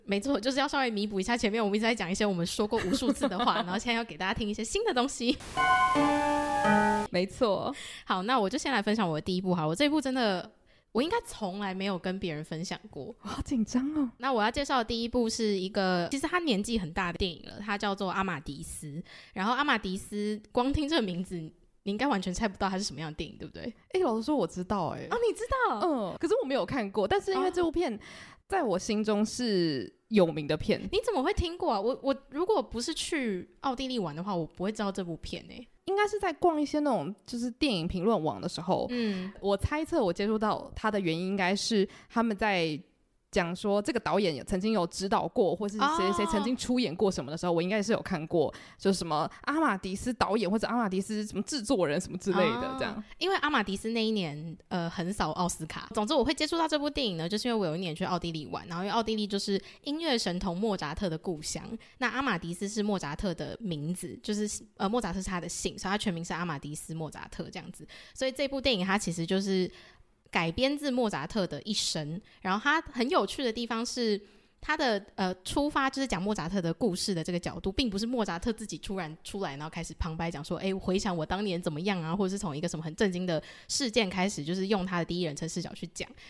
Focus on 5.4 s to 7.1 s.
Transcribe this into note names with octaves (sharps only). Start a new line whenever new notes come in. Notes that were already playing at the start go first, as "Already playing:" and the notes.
F#5 C6
D4 G#5 A5
G#3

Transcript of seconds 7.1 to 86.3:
没错，好，那我就先来分享我的第一部哈，我这一部真的我应该从来没有跟别人分享过，好紧张哦。那我要介绍的第一部是一个其实他年纪很大的电影了，它叫做《阿玛迪斯》，然后阿玛迪斯光听这个名字。你应该完全猜不到它是什么样的电影，对不对？哎、欸，老实说，我知道、欸，哎，哦，你知道，嗯，可是我没有看过。但是因为这部片在我心中是有名的片，你怎么会听过啊？我我如果不是去奥地利玩的话，我不会知道这部片诶、欸。应该是在逛一些那种就是电影评论网的时候，嗯，我猜测我接触到它的原因应该是他们在。讲说这个导演曾经有指导过，或是谁谁曾经出演过什么的时候，oh. 我应该是有看过，就是什么阿玛迪斯导演或者阿玛迪斯什么制作人什么之类的这样。Oh. 因为阿玛迪斯那一年呃很少奥斯卡。总之我会接触到这部电影呢，就是因为我有一年去奥地利玩，然后因为奥地利就是音乐神童莫扎特的故乡。那阿玛迪斯是莫扎特的名字，就是呃莫扎特是他的姓，所以他全名是阿玛迪斯莫扎特这样子。所以这部电影它其实就是。改编自莫扎特的一生，然后他很有趣的地方是，他的呃出发就是讲莫扎特的故事的这个角度，并不是莫扎特自己突然出来，然后开始旁白讲说，哎，回想我当年怎么样啊，或者是从一个什么很震惊的事件开始，就是用他的第一人称视角去讲，